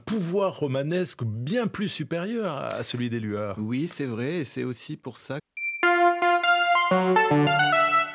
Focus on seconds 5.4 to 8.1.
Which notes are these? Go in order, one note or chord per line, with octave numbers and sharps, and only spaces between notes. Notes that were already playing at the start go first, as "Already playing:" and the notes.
D7
F4
F4
F5
C6
F#3
A4
D3
F5
F#5
E5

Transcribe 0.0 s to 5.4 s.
pouvoir romanesque bien plus supérieur à celui d'Éluard. Oui, c'est vrai, et c'est aussi pour ça